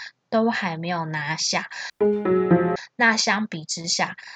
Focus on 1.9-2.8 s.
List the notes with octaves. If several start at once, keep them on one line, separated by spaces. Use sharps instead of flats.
G#3
F#3
F3